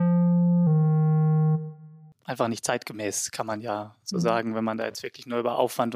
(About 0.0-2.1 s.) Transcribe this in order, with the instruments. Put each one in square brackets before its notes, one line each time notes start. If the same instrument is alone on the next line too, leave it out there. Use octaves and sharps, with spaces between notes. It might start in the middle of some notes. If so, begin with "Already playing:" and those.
Already playing: [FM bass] F3
D#3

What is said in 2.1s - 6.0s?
einfach nicht zeitgemäß, kann man ja so mhm. sagen, wenn man da jetzt wirklich nur über Aufwand